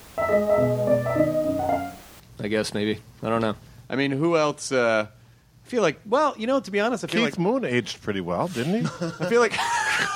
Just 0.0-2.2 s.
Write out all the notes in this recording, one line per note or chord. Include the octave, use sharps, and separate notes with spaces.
E5
G#3 D#5
E5
B2 D#5
B2 D5
E5
D#3 D#5
F#2
F#5
F5